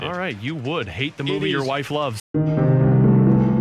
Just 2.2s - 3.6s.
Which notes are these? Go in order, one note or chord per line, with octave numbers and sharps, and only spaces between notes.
D#3
C3
C2
A3
E3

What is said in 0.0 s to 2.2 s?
All right, you would hate the movie your wife loves.